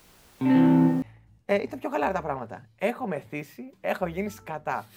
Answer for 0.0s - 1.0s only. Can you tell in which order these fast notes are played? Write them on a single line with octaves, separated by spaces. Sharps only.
C3 D4 C4 E3